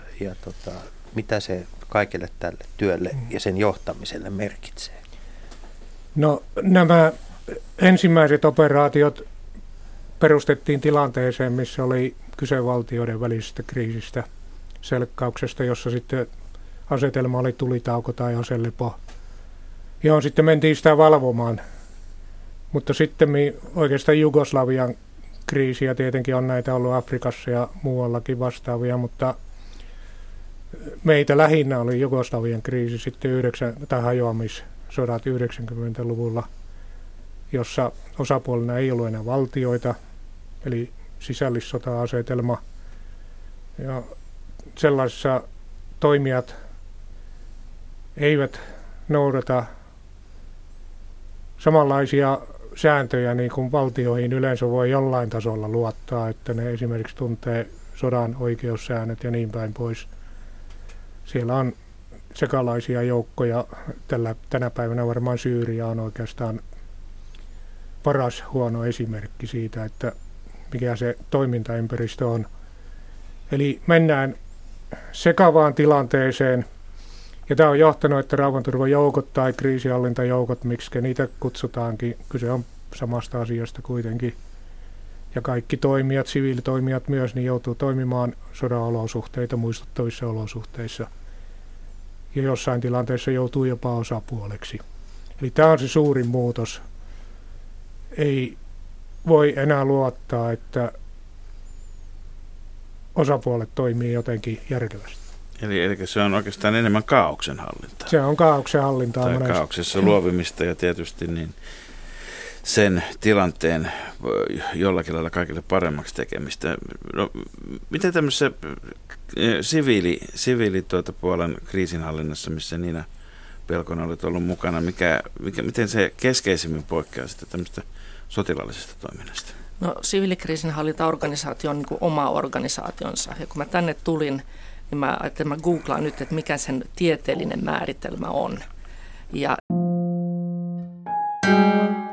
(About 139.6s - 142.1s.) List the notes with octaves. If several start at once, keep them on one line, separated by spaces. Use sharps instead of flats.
F3
G#5
G3 G#3 F#4 G5 G#5 G6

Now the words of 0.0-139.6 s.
ja tota, mitä se kaikille tälle työlle ja sen johtamiselle merkitsee? No nämä ensimmäiset operaatiot perustettiin tilanteeseen, missä oli kyse valtioiden välisestä kriisistä, selkkauksesta, jossa sitten asetelma oli tulitauko tai aselepo. Joo, sitten mentiin sitä valvomaan. Mutta sitten oikeastaan Jugoslavian kriisiä tietenkin on näitä ollut Afrikassa ja muuallakin vastaavia, mutta meitä lähinnä oli Jugoslavian kriisi sitten 9, tai hajoamissodat 90-luvulla, jossa osapuolena ei ollut enää valtioita, eli sisällissota-asetelma. Ja sellaisissa toimijat eivät noudata samanlaisia sääntöjä niin kuin valtioihin yleensä voi jollain tasolla luottaa, että ne esimerkiksi tuntee sodan oikeussäännöt ja niin päin pois. Siellä on sekalaisia joukkoja. Tällä, tänä päivänä varmaan Syyria on oikeastaan paras huono esimerkki siitä, että mikä se toimintaympäristö on. Eli mennään sekavaan tilanteeseen, ja tämä on johtanut, että rauhanturvajoukot tai kriisihallintajoukot, miksi niitä kutsutaankin, kyse on samasta asiasta kuitenkin. Ja kaikki toimijat, siviilitoimijat myös, niin joutuu toimimaan sodan olosuhteita muistuttavissa olosuhteissa. Ja jossain tilanteessa joutuu jopa osapuoleksi. Eli tämä on se suurin muutos. Ei voi enää luottaa, että osapuolet toimii jotenkin järkevästi. Eli, eli se on oikeastaan enemmän kaauksen hallintaa. Se on kaauksen hallintaa. Tai monesti. kaauksessa luovimista ja tietysti niin sen tilanteen jollakin lailla kaikille paremmaksi tekemistä. No, miten tämmöisessä eh, siviili, siviili tuota puolen kriisinhallinnassa, missä Niina Pelkonen olet ollut mukana, mikä, mikä, miten se keskeisimmin poikkeaa sitten tämmöistä sotilaallisesta toiminnasta? No siviilikriisinhallintaorganisaatio on niin kuin oma organisaationsa. Ja kun mä tänne tulin, niin mä ajattelin, mä googlaan nyt, että mikä sen tieteellinen määritelmä on. Ja,